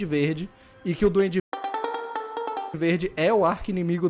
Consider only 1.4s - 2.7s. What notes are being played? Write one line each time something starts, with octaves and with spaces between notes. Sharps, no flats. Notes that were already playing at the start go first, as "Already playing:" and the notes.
G4
G4
A4
A#4
A#4
A4
A#4
A4
G4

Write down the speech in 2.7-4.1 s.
Verde é o arco inimigo